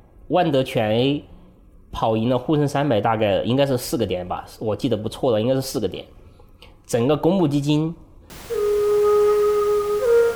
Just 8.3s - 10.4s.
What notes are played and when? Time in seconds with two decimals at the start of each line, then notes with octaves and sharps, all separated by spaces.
8.50 A#4
8.54 G#4
10.01 C5
10.05 A#4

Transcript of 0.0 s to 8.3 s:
万德全 A。跑赢了沪深三百，大概应该是四个点吧，我记得不错的，应该是四个点。整个公募基金